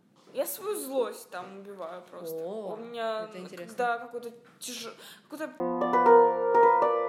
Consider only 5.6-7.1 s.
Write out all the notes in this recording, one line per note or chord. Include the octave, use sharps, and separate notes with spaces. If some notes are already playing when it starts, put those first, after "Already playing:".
Already playing: F3 B3
D5
B4
A#4
A#4
B4
D5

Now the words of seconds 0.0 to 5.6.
Я свою злость там убиваю просто. О, у меня это интересно. когда какой-то тяж... какой-то